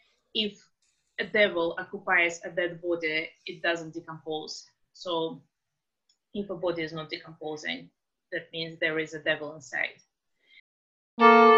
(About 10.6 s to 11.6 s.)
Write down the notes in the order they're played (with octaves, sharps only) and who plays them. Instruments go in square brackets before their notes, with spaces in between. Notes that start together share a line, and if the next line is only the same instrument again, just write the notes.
[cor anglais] A#3 [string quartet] A4